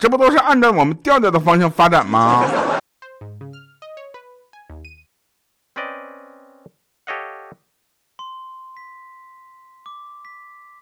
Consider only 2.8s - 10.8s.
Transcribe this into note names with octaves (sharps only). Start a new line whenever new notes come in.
C5
G#2
C#3
F6
D#5
C#5
B4
G#5
D#2
D#7
C4 C#4 B4 D5 D#5 G5
G4 A4 C#5 D#5 F5 F#5
C6
B6
D6
B6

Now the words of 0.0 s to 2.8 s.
这不都是按照我们调调的方向发展吗？